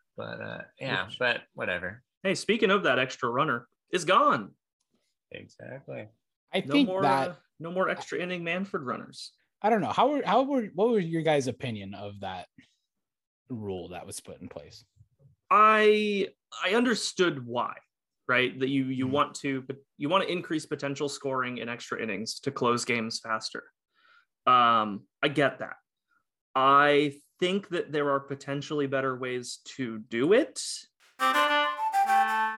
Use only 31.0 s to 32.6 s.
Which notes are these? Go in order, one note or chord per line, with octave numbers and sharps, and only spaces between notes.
C4 D6
D4 C6
D4 A5
C6
A5
G5
A3 G5
A5